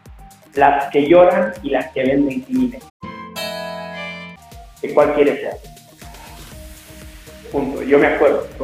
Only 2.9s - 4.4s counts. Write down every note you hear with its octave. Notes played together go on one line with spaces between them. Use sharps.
F2 A3 B3 E4 C5 C6
E4 D#5 F#5 G#5
D5 C6